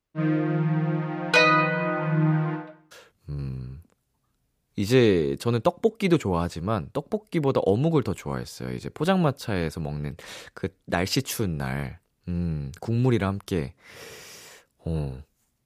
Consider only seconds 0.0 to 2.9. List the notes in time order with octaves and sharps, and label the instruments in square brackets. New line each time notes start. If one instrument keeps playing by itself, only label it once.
[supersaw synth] D#3 F3
[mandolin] B4 D#5